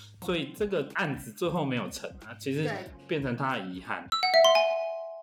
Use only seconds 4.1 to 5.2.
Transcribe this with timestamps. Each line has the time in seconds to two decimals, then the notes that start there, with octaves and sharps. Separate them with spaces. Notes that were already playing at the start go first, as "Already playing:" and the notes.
4.12 E6
4.23 F#5
4.34 E5
4.44 C6
4.55 G#5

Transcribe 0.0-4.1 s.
所以这个案子最后没有成啊，其实对变成他的遗憾。